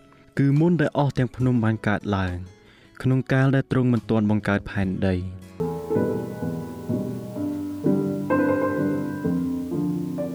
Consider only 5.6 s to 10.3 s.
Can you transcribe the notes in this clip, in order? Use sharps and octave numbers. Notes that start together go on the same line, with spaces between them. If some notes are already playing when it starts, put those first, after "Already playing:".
Already playing: E2 A4
A4
B2 G3 B4
E2
B2 G3
G2
D3 G3
G2 C5
B4
C5
C5
D3 G3
F2
D3 F3
D5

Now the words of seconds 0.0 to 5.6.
គឺមុនដែលអស់ទាំងភ្នំបានកើតឡើងក្នុងកាលដែលទ្រង់មិនទាន់បង្កើតផែនដី